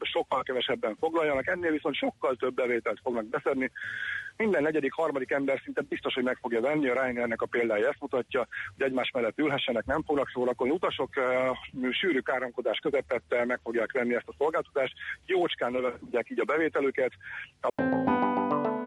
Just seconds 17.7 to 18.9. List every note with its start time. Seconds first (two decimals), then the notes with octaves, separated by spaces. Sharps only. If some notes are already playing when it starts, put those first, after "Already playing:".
17.79 A1 C4
17.92 A1
18.07 G2 B3
18.22 G2
18.37 G2
18.51 D3
18.65 A3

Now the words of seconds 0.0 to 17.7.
sokkal kevesebben foglaljanak, ennél viszont sokkal több bevételt fognak beszedni. Minden negyedik, harmadik ember szinte biztos, hogy meg fogja venni, a Ryanairnek a példája ezt mutatja, hogy egymás mellett ülhessenek, nem fognak szórakolni. Utasok uh, sűrű káromkodás közepette meg fogják venni ezt a szolgáltatást, jócskán növelják így a bevételüket, a